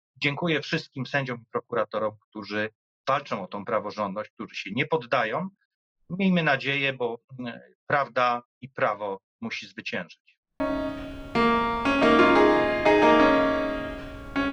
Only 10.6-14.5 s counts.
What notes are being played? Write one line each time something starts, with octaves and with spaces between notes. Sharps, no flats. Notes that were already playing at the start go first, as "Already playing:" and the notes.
Already playing: C#4 D#4
A#3
C#4
A#3 D#4
C#4 F4
D#4 G#4
D#4 G#4
A#3 D#4
C#4
C#4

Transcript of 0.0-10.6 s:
Dziękuję wszystkim sędziom i prokuratorom, którzy walczą o tą praworządność, którzy się nie poddają. Miejmy nadzieję, bo prawda i prawo musi zwyciężyć.